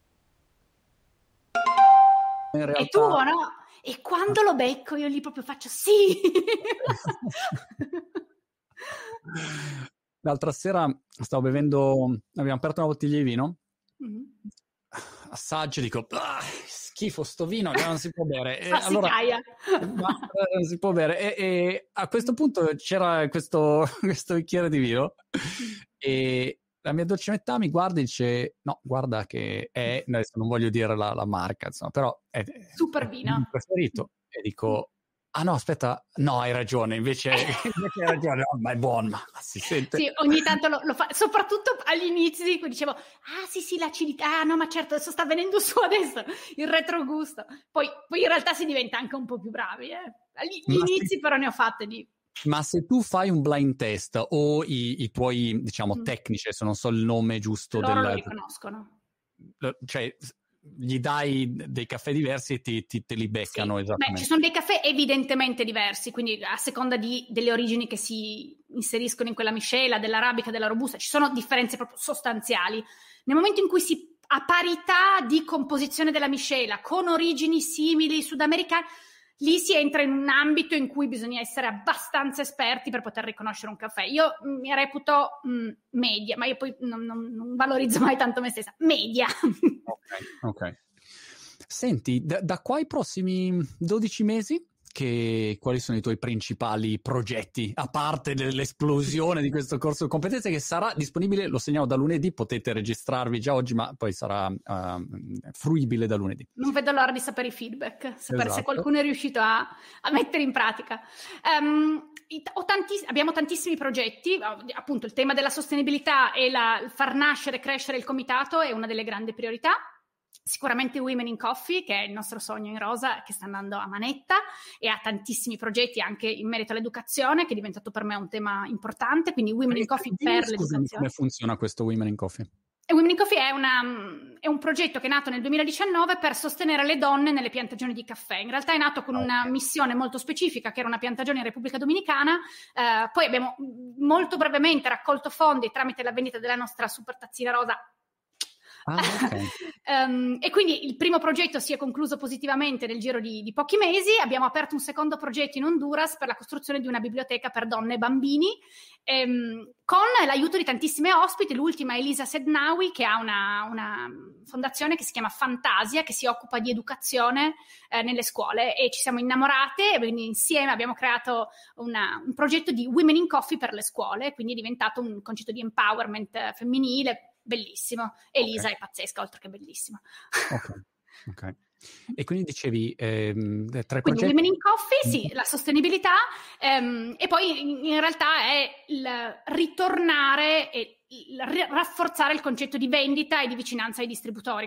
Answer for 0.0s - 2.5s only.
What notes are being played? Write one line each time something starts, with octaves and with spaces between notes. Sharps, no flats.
F5
C6
G5